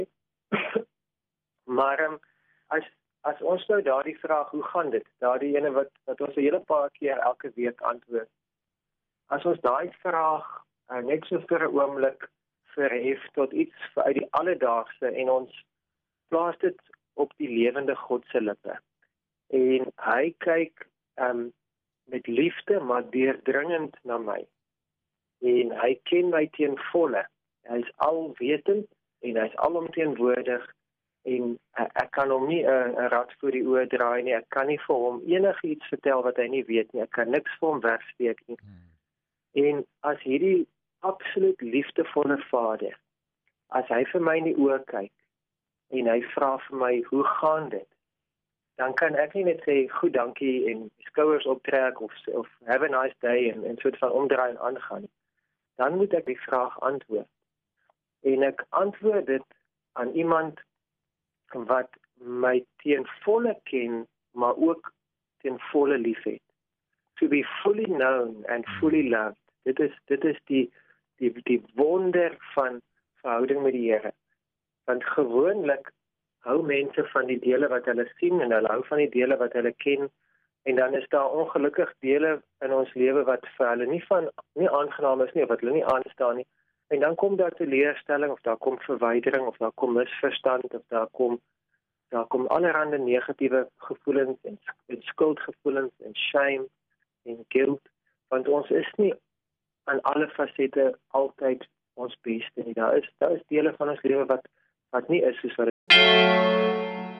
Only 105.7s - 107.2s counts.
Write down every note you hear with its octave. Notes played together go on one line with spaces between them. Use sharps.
F#3 A3 F4 E5 G5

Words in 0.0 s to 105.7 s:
het. maar um, as as ons nou daardie vraag hoe gaan dit? Daardie ene wat wat ons 'n hele paar keer elke week antwoord. As ons daai vraag uh, net so vir 'n oomblik verhef tot iets uit die alledaagse en ons plaas dit op die lewende God se lippe. En hy kyk um met liefde maar deurdringend na my. En hy ken my ten volle. Hy's alwetend en hy's alomteenwoordig en uh, ek kan hom nie 'n uh, rad voor die oë draai nie. Ek kan nie vir hom enigiets vertel wat hy nie weet nie. Ek kan niks vir hom wegsteek nie. En as hierdie absoluut liefdevolle Vader as hy vir my in die oë kyk en hy vra vir my hoe gaan dit dan kan ek nie net sê goed dankie en skouers optrek of of have a nice day en en soort van omdraai en aangaan nie. Dan moet ek die vraag antwoord. En ek antwoord dit aan iemand wat my ten volle ken, maar ook ten volle liefhet. To be fully known and fully loved. Dit is dit is die die die wonder van verhouding met die Here. Want gewoonlik hou mense van die dele wat hulle sien en hulle hou van die dele wat hulle ken. En dan is daar ongelukkig dele in ons lewe wat vir hulle nie van nie aangenaam is nie of wat hulle nie aanstaan nie. En dan kom daar teleurstelling of daar kom verwydering of daar kom misverstand of daar kom daar kom allerlei negatiewe gevoelens en, en skuldgevoelens en shame en guilt. Want ons is nie aan alle fasette altyd ons beste nie daar is daar is dele van ons lewe wat wat nie is soos wat